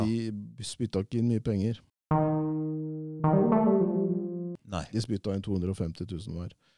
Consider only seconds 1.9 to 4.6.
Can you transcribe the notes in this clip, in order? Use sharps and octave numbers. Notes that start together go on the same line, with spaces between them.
D#3
D#3
G3
A#3
A3
G3
F3
G3
F3